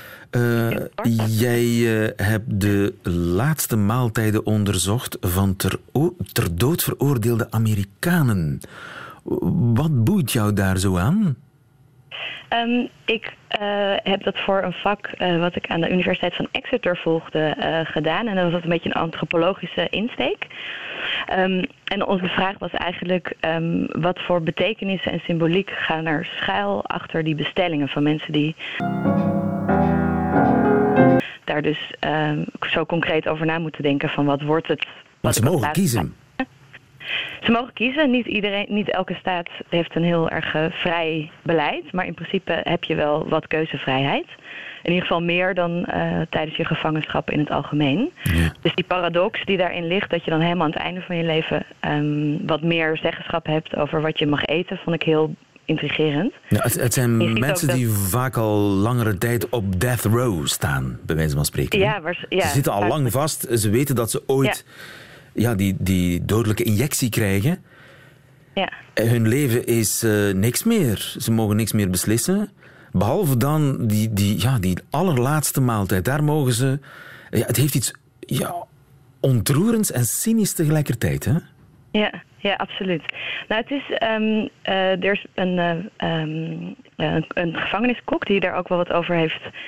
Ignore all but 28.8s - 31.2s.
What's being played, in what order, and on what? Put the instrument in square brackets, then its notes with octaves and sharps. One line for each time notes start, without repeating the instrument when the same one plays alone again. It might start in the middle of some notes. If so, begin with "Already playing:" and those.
Already playing: [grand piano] C2 C3 E3 F5
G#1 G2 E3 C#5
E2 E3 G3
E1 E2 C#3 E3
G#4
C3 F3 C4 C5